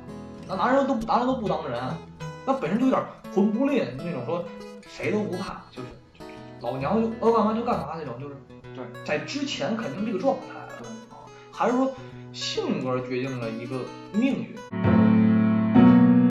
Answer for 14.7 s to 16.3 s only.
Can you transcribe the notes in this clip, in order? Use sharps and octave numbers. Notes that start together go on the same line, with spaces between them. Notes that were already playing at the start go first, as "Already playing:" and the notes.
Already playing: A2 F#3 A3 C4
A2 F#3 A3 C4
B2 F#3 A#3 F#5